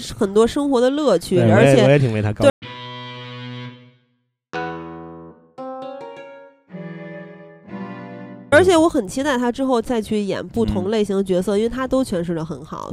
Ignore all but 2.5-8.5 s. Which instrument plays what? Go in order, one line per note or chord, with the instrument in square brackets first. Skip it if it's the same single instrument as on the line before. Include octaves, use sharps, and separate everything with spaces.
[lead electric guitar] B2 B4
[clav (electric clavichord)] E2 B3 F#5
[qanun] C4
C#4
A#4
C#5
[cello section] E3 F#3 G#4 D5
B2 F#3 G3 D4 F4 B4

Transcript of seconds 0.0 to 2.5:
很多生活的乐趣。而且我也挺为他高兴。